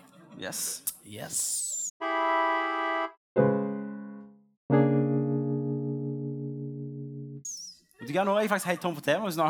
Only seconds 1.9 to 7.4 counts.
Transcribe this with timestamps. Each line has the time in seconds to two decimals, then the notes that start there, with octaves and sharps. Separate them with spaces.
2.01 E4 G4 G#4 E5 B5
3.36 C#3 G#3 B4 C5
4.70 C#3 A#3 D4 G#4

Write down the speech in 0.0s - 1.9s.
Yes. Yes.